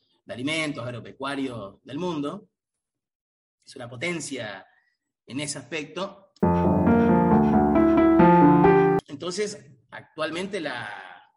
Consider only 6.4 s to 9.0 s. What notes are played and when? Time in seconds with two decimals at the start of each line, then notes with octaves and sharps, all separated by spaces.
6.43 F2
6.64 G1
6.87 A#3
7.09 F3
7.31 D2
7.53 D2
7.75 E4
7.97 E4
8.19 F3
8.41 D3
8.64 G4